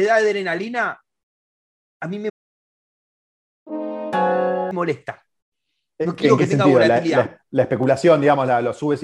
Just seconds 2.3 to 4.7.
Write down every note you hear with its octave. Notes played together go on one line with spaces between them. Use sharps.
A3 C4 D#4
C#3 F#3 B4 C5 F5 G#5 A5